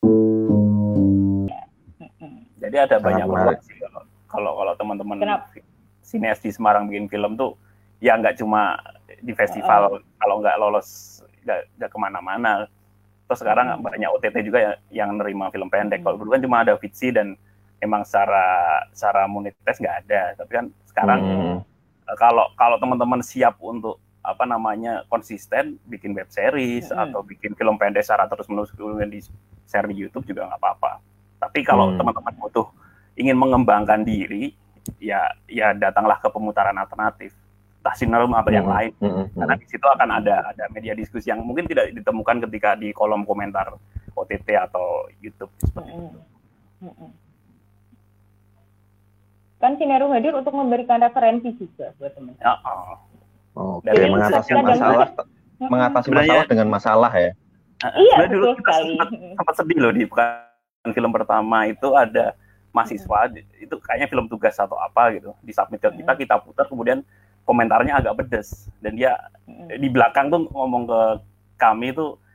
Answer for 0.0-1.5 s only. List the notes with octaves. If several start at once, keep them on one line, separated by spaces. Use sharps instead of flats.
A2
G#2
G2